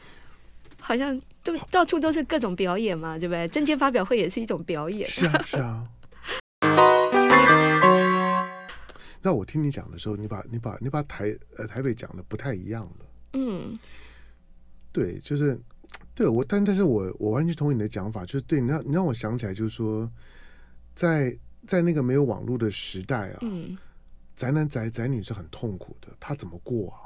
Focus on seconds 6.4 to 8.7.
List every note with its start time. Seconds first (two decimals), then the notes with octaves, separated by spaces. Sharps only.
6.62 G#2 D#3
6.77 F#4 B4 D#5 A#5 C6
7.12 B3 G4 G5
7.30 D#2 C4 B4 C#6 A6 C7
7.46 D#3 D6 G6 B6
7.81 F#3 C#5 C6 B6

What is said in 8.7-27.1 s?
那我听你讲的时候，你把你把你把台呃台北讲的不太一样了。嗯，对，就是对我，但但是我我完全同意你的讲法，就是对你让你让我想起来，就是说，在在那个没有网络的时代啊，嗯，宅男宅宅女是很痛苦的，他怎么过啊？